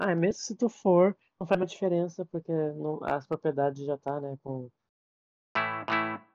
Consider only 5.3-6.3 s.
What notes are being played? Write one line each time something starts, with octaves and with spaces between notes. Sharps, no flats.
A2 E3 A3 E4
A2 E3 A3 E4